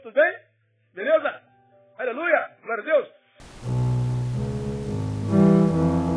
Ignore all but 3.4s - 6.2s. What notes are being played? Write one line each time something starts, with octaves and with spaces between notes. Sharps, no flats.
B1
C#2
G#1
E3 G3
F2 E3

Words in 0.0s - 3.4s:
tudo bem? Beleza? Aleluia! Glória a Deus!